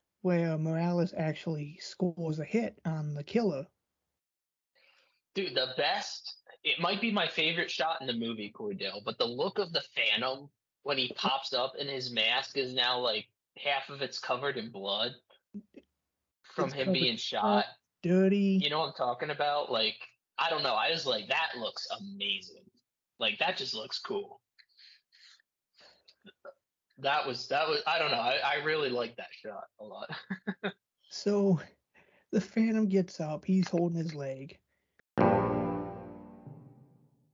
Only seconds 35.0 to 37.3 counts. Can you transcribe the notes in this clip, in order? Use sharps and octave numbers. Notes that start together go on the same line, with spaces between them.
A#1 G2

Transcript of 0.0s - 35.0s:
where Morales actually scores a hit on the killer. Dude, the best. It might be my favorite shot in the movie, Cordell, but the look of the Phantom when he pops up and his mask is now like half of it's covered in blood from It's him being shot. Dirty. You know what I'm talking about? Like, I don't know. I was like, that looks amazing. Like, that just looks cool. That was, that was, I don't know. I, I really like that shot a lot. So the Phantom gets up, he's holding his leg.